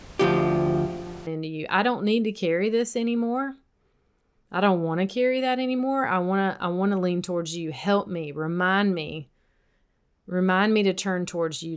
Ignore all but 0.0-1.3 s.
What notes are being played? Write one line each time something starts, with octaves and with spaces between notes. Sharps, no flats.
D2 F3 G4